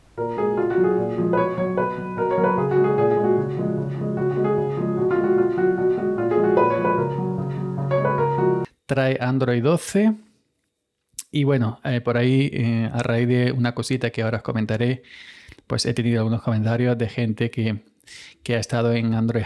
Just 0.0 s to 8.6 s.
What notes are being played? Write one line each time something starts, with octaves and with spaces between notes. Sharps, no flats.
A#2 A#4
G#3 G#4
B2 F4
F#4
F#3
G#4
A#2
F3 G#3
B4
B2 C#5
F#3 C#5
B2 B4
F#3
B2 A#4
C#5
F#3 A#4
B4
C#3 G#4
F#4
G#3
G#4
A#2 G#4
G#4
G#3
F#4
C#3
F3 G#3
C#3
F3 G#3
C#3 F#4
F#4
G#3
G#4
C#3
F3 G#3
B2 F#4
F4
G#3
F#4
B2 F4
F#3 F#4
B2 F#4
G#3 F#4
A#2 F4
G#4
F3 G#3
F#4
A#2 B4
C#5
F3 G#3
B4
C#3 A#4
F#3
C#3
F#3
C#3
C#5
G#3
B4
C#3 A#4
F3 G#3 F#4